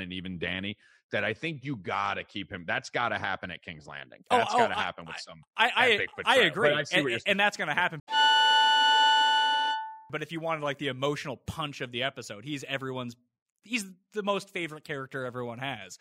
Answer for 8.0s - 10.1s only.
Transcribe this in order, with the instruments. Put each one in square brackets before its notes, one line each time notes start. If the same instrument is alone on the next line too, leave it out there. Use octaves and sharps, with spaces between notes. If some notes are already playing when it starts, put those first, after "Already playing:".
[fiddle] A5 F#6